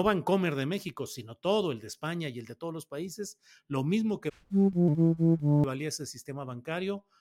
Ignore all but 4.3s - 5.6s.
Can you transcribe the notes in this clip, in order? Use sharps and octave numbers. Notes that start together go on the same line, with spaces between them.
G3
F3
D3
E3
E3
D3